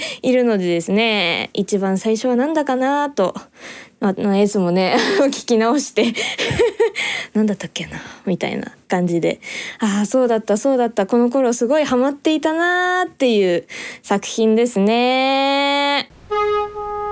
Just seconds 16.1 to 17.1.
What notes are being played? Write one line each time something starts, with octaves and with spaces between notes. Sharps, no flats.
G#4
G#4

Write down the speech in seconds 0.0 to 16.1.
いるのでですね、一番最初はなんだかなと あの S もね 聞き直して 何だったっけなみたいな感じで。ああそうだったそうだった。この頃すごいハマっていたなーっていう作品ですね。